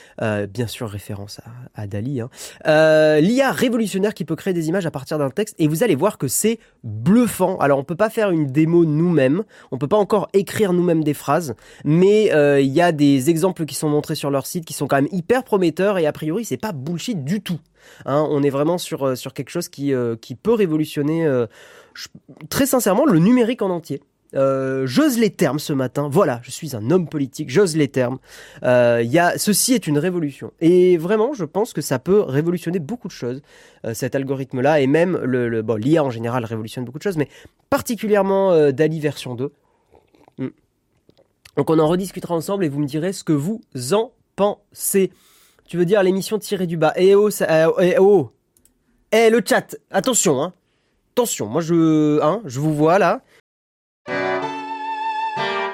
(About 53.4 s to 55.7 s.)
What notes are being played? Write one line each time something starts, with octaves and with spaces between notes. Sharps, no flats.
F#2 B2 D5
A4 A5
G3 A3 A#3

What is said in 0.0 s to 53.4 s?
euh, bien sûr référence à, Dali. Hein. Euh, L'IA révolutionnaire qui peut créer des images à partir d'un texte, et vous allez voir que c'est bluffant. Alors on peut pas faire une démo nous-mêmes, on peut pas encore écrire nous-mêmes des phrases, mais euh, il y a des exemples qui sont montrés sur leur site qui sont quand même hyper prometteurs, et a priori c'est pas bullshit du tout. Hein, on est vraiment sur, sur quelque chose qui, qui peut révolutionner très sincèrement le numérique en entier. Euh, j'ose les termes ce matin. Voilà, je suis un homme politique, j'ose les termes. Euh, y a, ceci est une révolution. Et vraiment, je pense que ça peut révolutionner beaucoup de choses, euh, cet algorithme-là, et même le, bon, l'IA en général révolutionne beaucoup de choses, mais particulièrement euh, DALI version 2. Hmm. Donc on en rediscutera ensemble et vous me direz ce que vous en pensez. Tu veux dire l'émission tirée du bas. Eh oh, ça, eh oh. Eh le chat, attention, hein. Attention, moi je, hein, je vous vois là